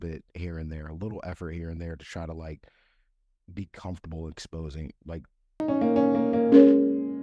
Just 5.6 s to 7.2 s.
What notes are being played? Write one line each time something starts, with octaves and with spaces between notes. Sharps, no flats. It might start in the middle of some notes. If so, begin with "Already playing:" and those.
Already playing: D#4
C#4
A#3
C#4
A#3
A#3
G#3 C#4 A#4 C#5